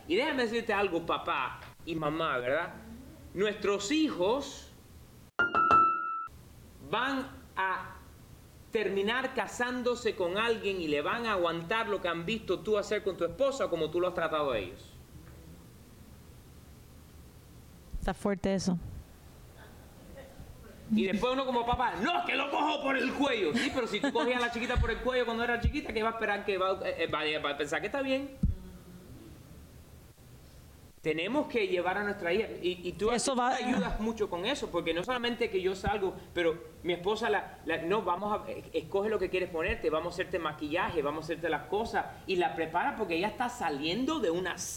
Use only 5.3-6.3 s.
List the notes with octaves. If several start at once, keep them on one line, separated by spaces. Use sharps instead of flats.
F6
E6
E6